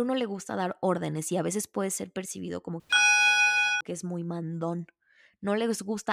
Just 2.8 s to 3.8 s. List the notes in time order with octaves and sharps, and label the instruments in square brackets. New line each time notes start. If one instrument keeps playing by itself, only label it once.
[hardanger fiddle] G#5 [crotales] F#6